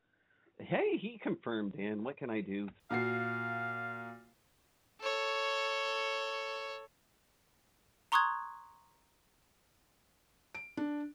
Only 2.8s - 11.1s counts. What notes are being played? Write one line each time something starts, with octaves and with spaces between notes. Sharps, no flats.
A#2 F#4 F5 C7
A4 C#5
A#5 C6 C#6 D#6 F#6 G#6
D7
D4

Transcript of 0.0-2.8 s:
Hey, he confirmed, Dan. What can I do?